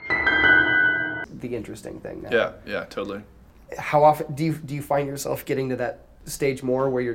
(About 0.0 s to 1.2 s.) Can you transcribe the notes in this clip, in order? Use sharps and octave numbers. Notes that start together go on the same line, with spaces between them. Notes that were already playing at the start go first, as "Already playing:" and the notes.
Already playing: C7
B6
G6
F#6